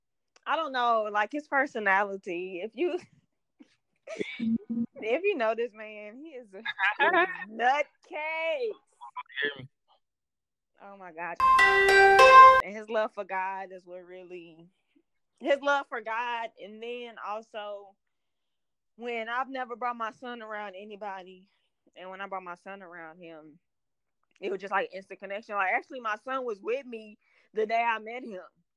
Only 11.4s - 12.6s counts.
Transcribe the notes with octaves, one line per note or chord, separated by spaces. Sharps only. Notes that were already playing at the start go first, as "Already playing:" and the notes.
Already playing: C5
G4
G5
C5